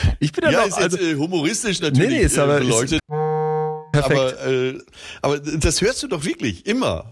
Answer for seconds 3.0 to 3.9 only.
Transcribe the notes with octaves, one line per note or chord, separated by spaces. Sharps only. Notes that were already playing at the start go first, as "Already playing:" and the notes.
D#3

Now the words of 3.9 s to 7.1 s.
ist aber, äh, aber das hörst du doch wirklich immer.